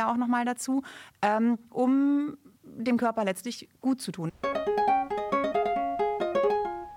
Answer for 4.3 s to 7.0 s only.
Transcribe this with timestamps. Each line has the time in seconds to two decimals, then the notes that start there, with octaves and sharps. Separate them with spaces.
4.43 C#4 C#5
4.55 D#5
4.67 G#4
4.78 G#5
4.88 C#4 G5
5.10 G#4
5.17 D#5
5.32 C#4 C#5
5.44 D#5
5.54 G#4 F5
5.65 F5
5.76 C#4
5.99 G#4
6.20 F4 D#5
6.35 C#5
6.43 G#4
6.50 G#5
6.65 F4